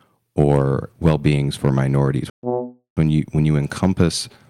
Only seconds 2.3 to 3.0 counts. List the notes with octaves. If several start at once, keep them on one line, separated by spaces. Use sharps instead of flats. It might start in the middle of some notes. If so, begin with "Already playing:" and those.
B2